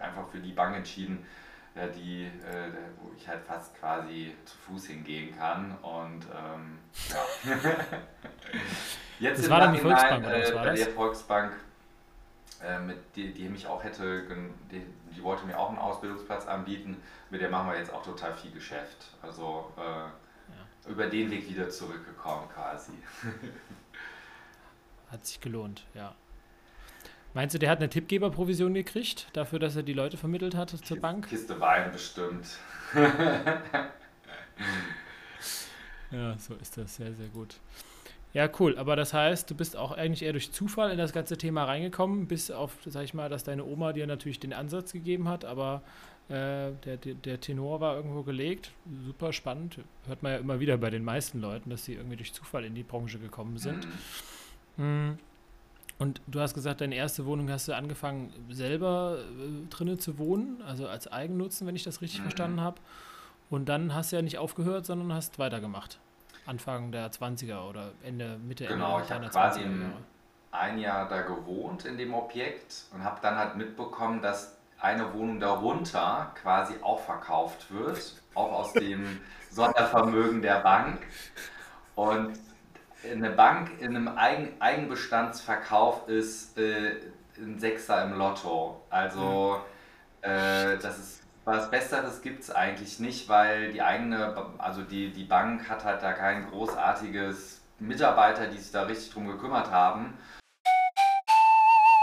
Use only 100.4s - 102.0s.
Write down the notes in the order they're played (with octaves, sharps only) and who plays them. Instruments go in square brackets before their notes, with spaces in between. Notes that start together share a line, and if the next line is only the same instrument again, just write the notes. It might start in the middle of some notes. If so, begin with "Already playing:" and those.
[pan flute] F#5
G5
A5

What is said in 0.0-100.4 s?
einfach für die Bank entschieden, äh, die, äh, wo ich halt fast quasi zu Fuß hingehen kann. Und ähm, ja. Jetzt das war dann die Volksbank, oder äh, war bei der Volksbank, äh, mit die, die mich auch hätte, die, die, wollte mir auch einen Ausbildungsplatz anbieten. Mit der machen wir jetzt auch total viel Geschäft. Also äh, ja. über den Weg wieder zurückgekommen quasi. Hat sich gelohnt, ja. Meinst du, der hat eine Tippgeberprovision gekriegt, dafür, dass er die Leute vermittelt hat zur Kiste, Bank? Kiste Wein bestimmt. ja, so ist das. Sehr, sehr gut. Ja, cool. Aber das heißt, du bist auch eigentlich eher durch Zufall in das ganze Thema reingekommen, bis auf, sag ich mal, dass deine Oma dir natürlich den Ansatz gegeben hat, aber äh, der, der Tenor war irgendwo gelegt. Super spannend. Hört man ja immer wieder bei den meisten Leuten, dass sie irgendwie durch Zufall in die Branche gekommen sind. Mhm. Hm. Und du hast gesagt, deine erste Wohnung hast du angefangen, selber äh, drinnen zu wohnen, also als Eigennutzen, wenn ich das richtig mhm. verstanden habe. Und dann hast du ja nicht aufgehört, sondern hast weitergemacht. Anfang der 20er oder Ende, Mitte, genau, Ende ich quasi 20er Jahre. ein Jahr da gewohnt in dem Objekt und habe dann halt mitbekommen, dass eine Wohnung darunter quasi auch verkauft wird, auch aus dem Sondervermögen der Bank. Und eine Bank in einem Eigen, Eigenbestandsverkauf ist äh, ein Sechser im Lotto. Also äh, das ist was Besseres gibt es eigentlich nicht, weil die eigene, also die, die Bank hat halt da kein großartiges Mitarbeiter, die sich da richtig drum gekümmert haben.